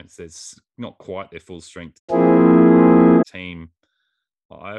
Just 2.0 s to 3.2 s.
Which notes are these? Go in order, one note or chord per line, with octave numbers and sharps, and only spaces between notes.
F3 A#3 C4 E4 G#4